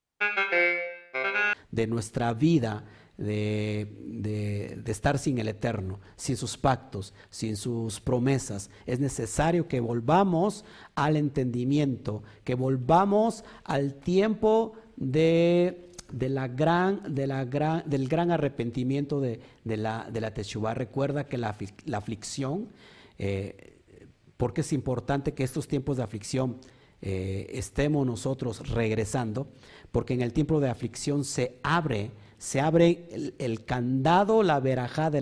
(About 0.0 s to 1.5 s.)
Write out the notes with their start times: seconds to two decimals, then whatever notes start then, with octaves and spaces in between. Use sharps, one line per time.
0.21 G#3
0.37 G3
0.52 F3
1.14 C3
1.24 G3
1.34 G#3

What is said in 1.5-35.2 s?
de nuestra vida de, estar sin el Eterno, sin sus pactos, sin sus promesas. Es necesario que volvamos al entendimiento, que volvamos al tiempo de, la gran, de la gran, del gran arrepentimiento de, la, de la Teshuvah. Recuerda que la, aflicción, eh, porque es importante que estos tiempos de aflicción eh, estemos nosotros regresando, porque en el tiempo de aflicción se abre, se abre el, candado, la verajá de